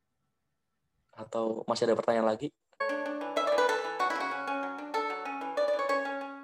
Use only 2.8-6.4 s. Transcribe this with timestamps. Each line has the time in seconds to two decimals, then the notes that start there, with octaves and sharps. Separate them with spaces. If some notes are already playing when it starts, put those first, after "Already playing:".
Already playing: A3 C#5
2.89 D4
3.06 D4
3.21 E3
3.36 E3 E5
3.47 E3 D5
3.58 B4
3.69 E3 A4
3.85 E3
3.99 F#3 F#4
4.10 E4
4.15 C#3 F#4
4.31 C#4
4.47 C#4
4.63 F#3
4.78 D4
4.94 D4 A4
5.10 F#3
5.25 C#4
5.41 E3
5.57 E3 D5
5.68 D5
5.73 E3
5.79 C#5
5.89 C#4 C#5
6.05 C#4
6.21 C#4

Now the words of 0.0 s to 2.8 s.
Atau masih ada pertanyaan lagi?